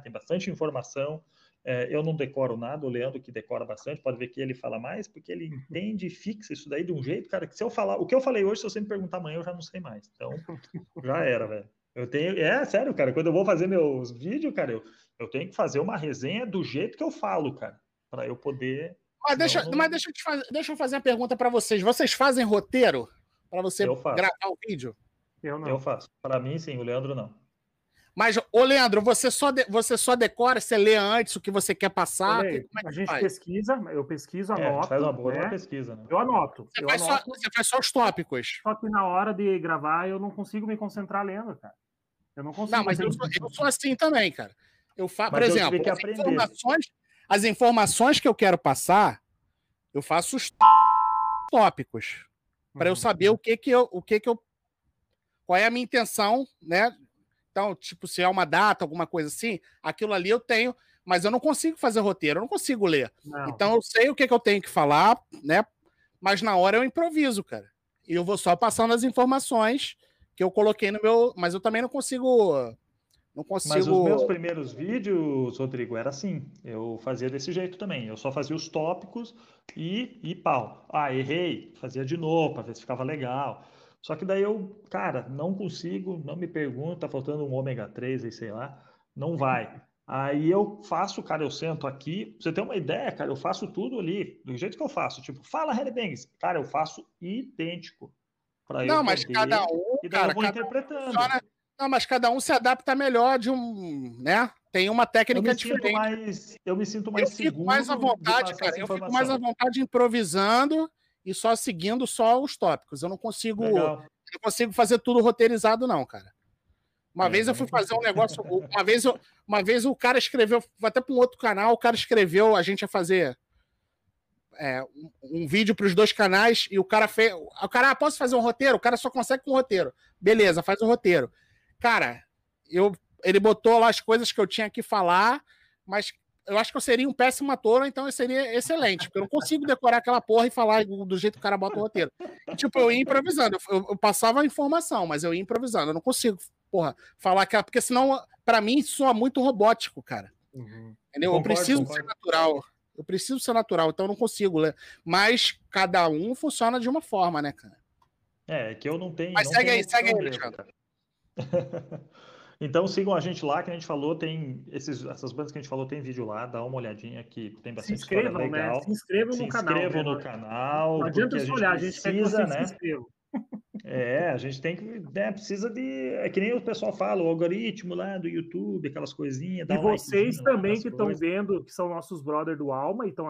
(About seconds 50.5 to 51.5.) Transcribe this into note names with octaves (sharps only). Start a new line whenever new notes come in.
A5 B5 C6 E6